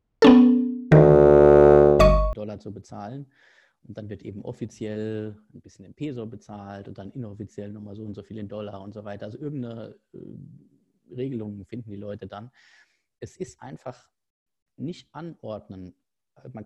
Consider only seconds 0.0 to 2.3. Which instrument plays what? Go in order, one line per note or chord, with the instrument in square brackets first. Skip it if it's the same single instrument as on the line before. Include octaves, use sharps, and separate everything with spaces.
[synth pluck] B3 C#4 A4
[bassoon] D2 [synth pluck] D#3
[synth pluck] G1 D#5 C#6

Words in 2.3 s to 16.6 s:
Dollar zu bezahlen. Und dann wird eben offiziell ein bisschen in Peso bezahlt und dann inoffiziell nochmal so und so viel in Dollar und so weiter. Also irgendeine äh, Regelung finden die Leute dann. Es ist einfach nicht anordnen. Man